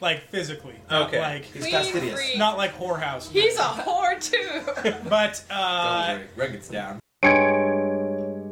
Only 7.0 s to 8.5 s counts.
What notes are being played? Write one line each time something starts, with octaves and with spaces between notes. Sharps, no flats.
G2 G#3 C#5 G#6 C#7 D7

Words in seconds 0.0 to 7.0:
like physically, Okay. like He's Clean fastidious. freak. not like whorehouse. He's a whore too. but Don't uh, worry, Red gets down.